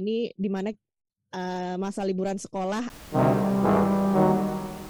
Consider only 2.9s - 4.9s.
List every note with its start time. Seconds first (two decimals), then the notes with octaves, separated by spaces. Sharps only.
3.12 D2 C3 D#3 G3
3.63 G#1 G#2 E3
4.14 D#2 D#3 F#3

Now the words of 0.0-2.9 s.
ini di mana uh, masa liburan sekolah